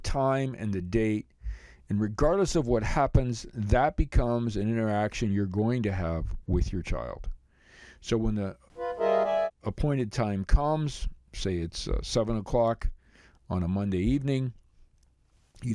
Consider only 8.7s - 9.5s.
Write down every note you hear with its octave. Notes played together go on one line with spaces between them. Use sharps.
F4 B4
G3 F4 G#4 A#4 D#5 E5
D5 E5 G#5